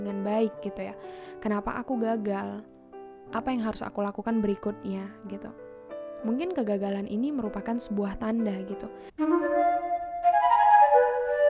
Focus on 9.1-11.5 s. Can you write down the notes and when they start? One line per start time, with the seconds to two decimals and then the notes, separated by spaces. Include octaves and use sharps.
9.18 D#4
9.30 F4
9.41 D5
9.53 F5
10.23 F5
10.32 G#5
10.41 B5
10.49 A#5
10.58 G#5
10.70 G#5
10.81 D5
10.93 B4
11.27 D5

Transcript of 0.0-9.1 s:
dengan baik gitu ya. Kenapa aku gagal? Apa yang harus aku lakukan berikutnya gitu. Mungkin kegagalan ini merupakan sebuah tanda gitu,